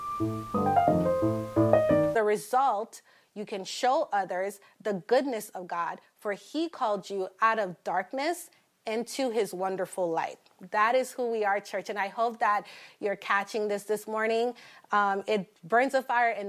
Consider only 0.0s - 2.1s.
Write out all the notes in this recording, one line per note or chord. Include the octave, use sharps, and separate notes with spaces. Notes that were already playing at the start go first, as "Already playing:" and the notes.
Already playing: D6
A2
G2 D3 D#6
G5
F5
F2 D#3 D#5
C5
A2
A2 D5
D#5
D#3 D5